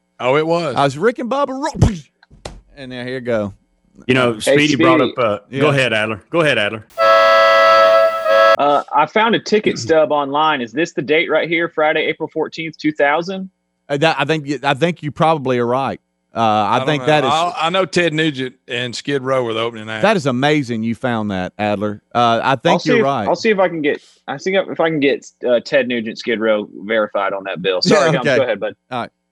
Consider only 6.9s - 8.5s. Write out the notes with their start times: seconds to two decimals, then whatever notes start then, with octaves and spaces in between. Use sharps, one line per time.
7.00 C#5 E5
8.26 C#5 E5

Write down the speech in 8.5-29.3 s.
Uh, I found a ticket stub online. Is this the date right here? Friday, April fourteenth, two thousand. Uh, I think I think you probably are right. Uh, I, don't think know. that is I'll- I know Ted Nugent and Skid Row were the opening act. that is amazing. You found that Adler. Uh, I I'll think you're if, right. I'll see if I can get. I see if I can get uh, Ted Nugent Skid Row verified on that bill. Sorry, Yeah, Gums, okay. go ahead, bud.